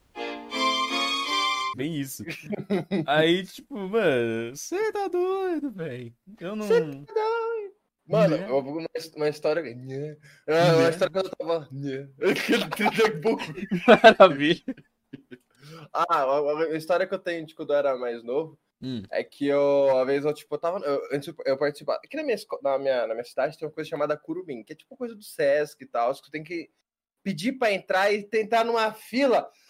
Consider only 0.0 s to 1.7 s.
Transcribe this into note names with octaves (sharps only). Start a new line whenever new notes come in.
A#3 D4 F4 G#4
A3 C4 E4 C6 D6
A#3 C#4 F4 C#6 D#6
D4 G4 C6 D6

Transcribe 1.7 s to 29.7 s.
Bem isso. Aí, tipo, mano, você tá doido, velho. Eu não. Mano, Né? eu vou uma, uma história. É, uma Né? história quando eu tava. Triângulo. Maravilha. Ah, a, história que eu tenho de quando eu era mais novo Hum. é que eu, uma vez eu, tipo, eu tava. Eu, antes eu- participava. Aqui na minha, na, minha, na minha cidade tem uma coisa chamada Curumim, que é tipo coisa do Sesc e tal. Que tem que pedir pra entrar e tentar numa fila